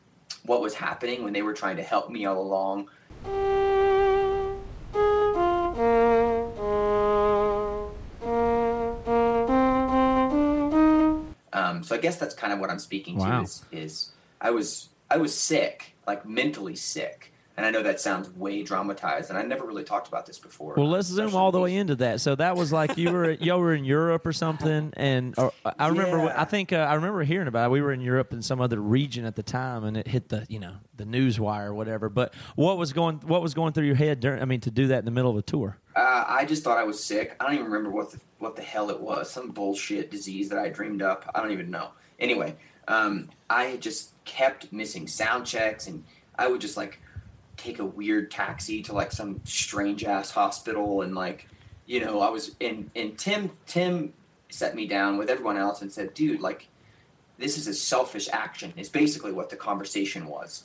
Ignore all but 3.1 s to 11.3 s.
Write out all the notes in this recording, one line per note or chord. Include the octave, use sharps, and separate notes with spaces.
G4
G#4
F4
A#3
G#3
A#3
A#3
C4
C4
D4
D#4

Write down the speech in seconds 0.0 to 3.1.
what was happening when they were trying to help me all along.